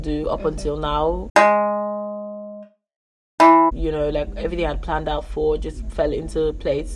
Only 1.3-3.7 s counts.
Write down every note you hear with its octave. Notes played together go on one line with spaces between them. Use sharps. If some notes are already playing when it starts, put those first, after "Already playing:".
G#3
E3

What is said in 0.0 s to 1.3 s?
do up until now.